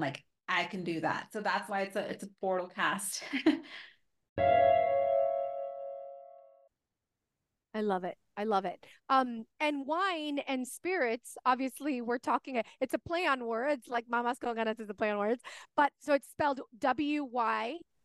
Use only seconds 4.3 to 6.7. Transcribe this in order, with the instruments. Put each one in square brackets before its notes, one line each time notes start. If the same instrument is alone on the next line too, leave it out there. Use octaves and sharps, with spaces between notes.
[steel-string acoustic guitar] C#5 E5 F5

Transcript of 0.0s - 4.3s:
Like i can do that. So that's why it's a it's a portal cast.